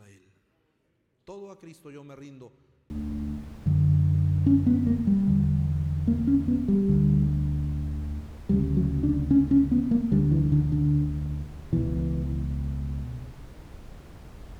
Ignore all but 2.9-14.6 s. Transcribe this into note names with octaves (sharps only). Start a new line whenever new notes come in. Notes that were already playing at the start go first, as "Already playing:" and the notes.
Already playing: D2 D3
F#2 D3
C#4
B3
A#3
G3
E2 D3
A#3
C#4
B3
G3
D2 D3
D2 C#3 G3
F#3
D4
C#4
C#4
B3
A#3
D2 D3 G3
E3
D3
D3
C#2 B2 E3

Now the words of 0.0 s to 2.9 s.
a Él. Todo a Cristo yo me rindo.